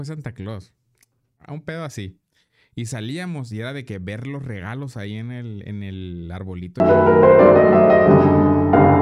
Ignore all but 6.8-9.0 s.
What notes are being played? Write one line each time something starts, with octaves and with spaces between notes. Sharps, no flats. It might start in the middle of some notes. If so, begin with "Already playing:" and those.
Already playing: F#2 D#3 F#3 A3 E5
B4
A#4
C5
F#2 D#3 F#3 A3 D5
D#5
E5
D#5
F#1 F#2 D3 G3
F#1 F#2 D3 G3 F5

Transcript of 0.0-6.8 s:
Santa Claus. A un pedo así. Y salíamos y era de que ver los regalos ahí en el, en el arbolito